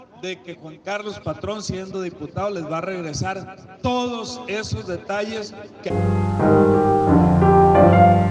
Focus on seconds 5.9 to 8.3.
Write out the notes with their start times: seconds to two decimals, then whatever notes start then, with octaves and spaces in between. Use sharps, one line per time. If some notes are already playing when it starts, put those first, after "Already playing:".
Already playing: G2 F3 G#4
6.39 G#2 D#3 G3
6.74 G4
7.07 F2 D3 F3
7.42 G4
7.75 F3 D5
7.78 G2
7.93 F5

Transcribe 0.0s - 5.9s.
de que Juan Carlos Patrón siendo diputado les va a regresar todos esos detalles que